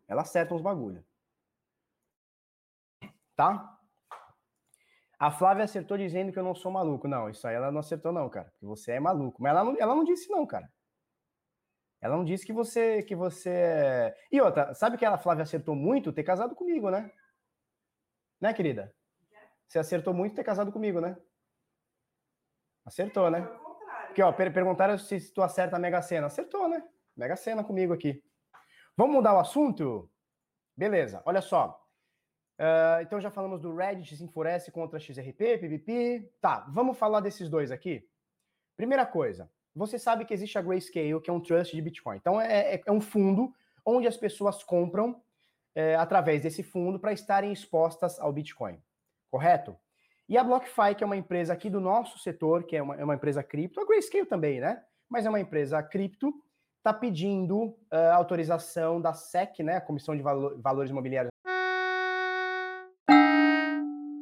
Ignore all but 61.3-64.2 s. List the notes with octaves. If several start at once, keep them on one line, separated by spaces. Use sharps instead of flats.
F#4
D4 D#4 F#5 E6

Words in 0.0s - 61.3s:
Ela acerta uns bagulho. Tá? A Flávia acertou dizendo que eu não sou maluco. Não, isso aí ela não acertou, não, cara. Porque você é maluco. Mas ela não, ela não disse, não, cara. Ela não disse que você. que você. É- e outra, sabe que a Flávia acertou muito ter casado comigo, né? Né, querida? Você acertou muito ter casado comigo, né? Acertou, né? Aqui, ó, per perguntaram se tu acerta a Mega Sena. Acertou, né? Mega Sena comigo aqui. Vamos mudar o assunto? Beleza, olha só. Uh, então já falamos do Reddit se enfurece contra XRP, PVP. Tá, vamos falar desses dois aqui. Primeira coisa, você sabe que existe a Grayscale, que é um trust de Bitcoin. Então é, é, é um fundo onde as pessoas compram é, através desse fundo para estarem expostas ao Bitcoin, correto? E a BlockFi, que é uma empresa aqui do nosso setor, que é uma, é uma empresa cripto, a Grayscale também, né? Mas é uma empresa cripto, está pedindo uh, autorização da SEC, né, a Comissão de Valo Valores Imobiliários